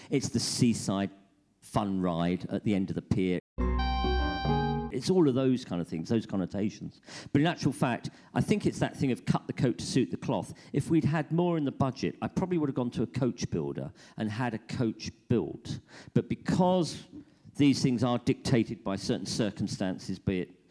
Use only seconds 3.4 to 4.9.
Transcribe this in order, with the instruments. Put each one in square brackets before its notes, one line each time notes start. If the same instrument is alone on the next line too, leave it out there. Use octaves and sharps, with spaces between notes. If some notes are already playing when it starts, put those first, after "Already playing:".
[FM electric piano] B1 B3 C6 [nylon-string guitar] C#3 F#3 C5
[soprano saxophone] G5
[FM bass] C2 [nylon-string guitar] F#4
[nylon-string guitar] F2 D4 D#4
[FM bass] D3 [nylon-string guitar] A#3 G#4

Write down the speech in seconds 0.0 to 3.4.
It's the seaside fun ride at the end of the pier.